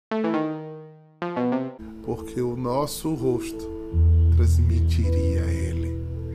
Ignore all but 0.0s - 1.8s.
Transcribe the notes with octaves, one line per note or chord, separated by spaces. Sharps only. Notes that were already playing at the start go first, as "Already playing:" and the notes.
A3
E3
D#3
F3
B2
C3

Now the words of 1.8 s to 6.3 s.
porque o nosso rosto transmitiria a Ele.